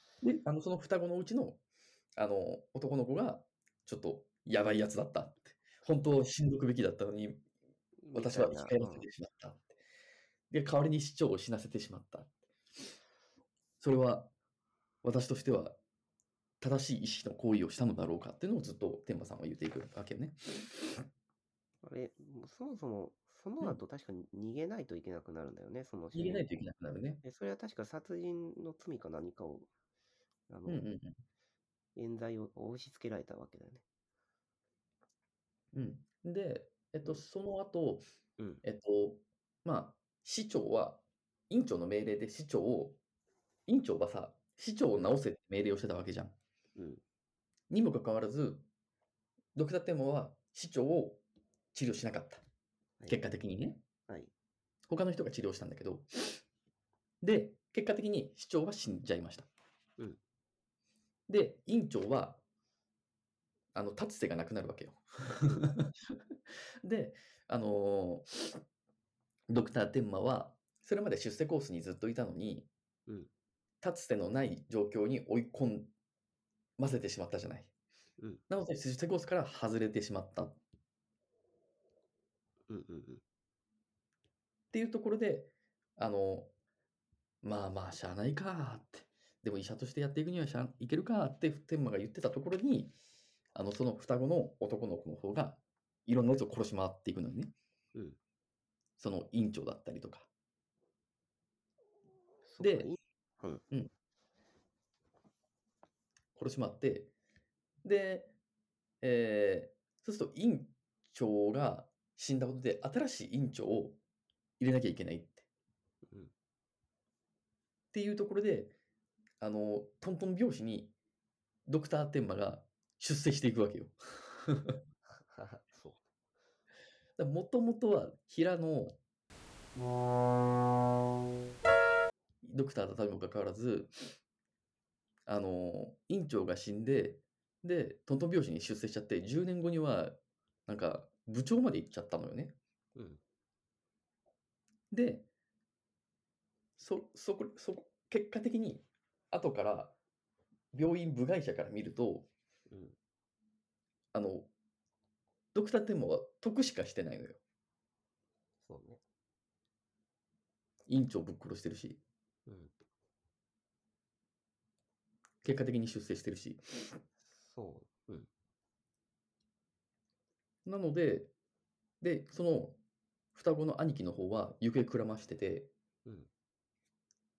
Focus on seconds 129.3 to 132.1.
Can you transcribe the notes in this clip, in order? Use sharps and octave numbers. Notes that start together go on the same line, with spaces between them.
B2
A#4 C#5 E5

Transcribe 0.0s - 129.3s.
で、あのその双子のうちのあの男の子がちょっとやばいやつだったって。本当は死んどくべきだったのに、私は生き返らせてしまったって。で、代わりに市長を死なせてしまった。それは、私としては、正しい意識の行為をしたのだろうかっていうのをずっと天馬さんは言っていくわけよね。あれ、そもそも、その後確かに逃げないといけなくなるんだよね、その逃げないといけなくなるね。でそれは確か殺人の罪か何かを、あの、うんうんうん。冤罪を押し付けられたわけだよね。うん、で、えっと、その後、うん。えっと、まあ、市長は、院長の命令で市長を、院長はさ、市長を直せって命令をしてたわけじゃん。うん。にもかかわらず、ドクターテンモは市長を治療しなかった。はい結果的にね。はい。他の人が治療したんだけど。で、結果的に市長は死んじゃいました。うんで、院長は、あの、立つ瀬がなくなるわけよ。で、あのードクターテンマは、それまで出世コースにずっといたのに、うん立つ瀬のない状況に追い込ませてしまったじゃない。うんなので、出世コースから外れてしまったっうんうんうん。ていうところで、あの、まあまあ、しゃあないかって。でも医者としてやっていくにはしゃあいけるかって天馬が言ってたところに、あの、その双子の男の子の方が、いろんなやつを殺し回っていくのよね。うんその院長だったりとか。でいうん。殺し回って、で、えーそうすると院長が死んだことで、新しい院長を入れなきゃいけないって。うんっていうところで、あの、トントン拍子に、ドクターテンマが出世していくわけよ。そう。もともとは平の